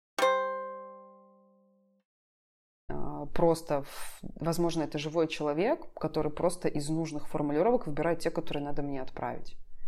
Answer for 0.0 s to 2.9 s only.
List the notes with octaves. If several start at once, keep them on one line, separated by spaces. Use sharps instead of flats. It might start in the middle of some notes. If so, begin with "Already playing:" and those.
G3 C5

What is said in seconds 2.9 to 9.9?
просто, возможно, это живой человек, который просто из нужных формулировок выбирает те, которые надо мне отправить.